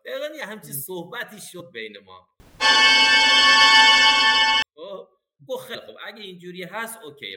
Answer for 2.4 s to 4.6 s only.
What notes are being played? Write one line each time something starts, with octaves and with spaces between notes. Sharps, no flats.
A5 C#6 F#6 G6 A6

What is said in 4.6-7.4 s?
خب خب خیلی خب اگه اینجوری هست اوکی.